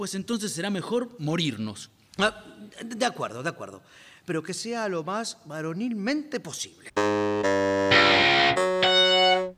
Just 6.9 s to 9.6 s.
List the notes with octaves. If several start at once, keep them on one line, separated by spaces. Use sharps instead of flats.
G#2
G2
C#2
F#3
F#5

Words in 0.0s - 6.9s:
Pues entonces será mejor morirnos. Ah, de acuerdo, de acuerdo pero que sea lo más varonilmente posible.